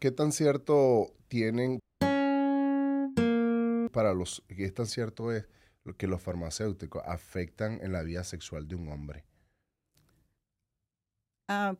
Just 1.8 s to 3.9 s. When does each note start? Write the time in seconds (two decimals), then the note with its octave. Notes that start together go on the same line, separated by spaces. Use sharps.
2.01 C#4
3.17 A#3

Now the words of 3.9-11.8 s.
para los, qué tan cierto es que los farmacéuticos afectan en la vida sexual de un hombre? Ah,